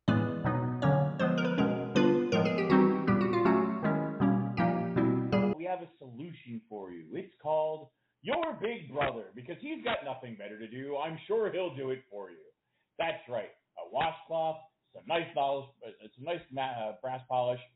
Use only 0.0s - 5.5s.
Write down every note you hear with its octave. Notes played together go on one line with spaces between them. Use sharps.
A2 E3 G#3 B3 D5
B2 F#3 B3 D#4
D3 F#3 A#3 C#4 C#5
F3 G#3 B3 C5
A#4
B4
B2 G#3 C#4 A#4
D3 G3 B3 D4 F4 B4
A2 F3 G#3 B3 A#4
G#4
G4
E3 G3 C4 D#4 F#4
A#2 G3 B3 G4
F#4
F4
F#3 A3 C#4 F#4
D#3 G#3 C#4 E4
B2 G3 A#3 C#4
A#2 F3 A#3 D#4 G4
B2 G3 C4 E4
A#2 G3 A#3 G#4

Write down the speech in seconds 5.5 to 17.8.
we have a solution for you. It's called Your Big Brother because he's got nothing better to do. I'm sure he'll do it for you. That's right. A washcloth, some nice polish, uh, some nice uh, brass polish,